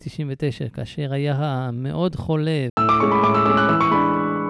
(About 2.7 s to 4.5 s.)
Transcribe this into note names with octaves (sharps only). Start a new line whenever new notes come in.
A2 E6
D6
G#3 C#4 C#6
B5
A2 D6
E6
G#3 C#4 E6
F#6
E3 E6
C#6
G#3 D4 B5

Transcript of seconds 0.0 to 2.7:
99, כאשר היה מאוד חולה